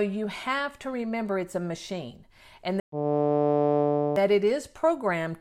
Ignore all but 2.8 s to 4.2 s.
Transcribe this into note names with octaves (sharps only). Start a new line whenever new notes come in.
D3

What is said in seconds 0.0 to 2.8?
you have to remember it's a machine and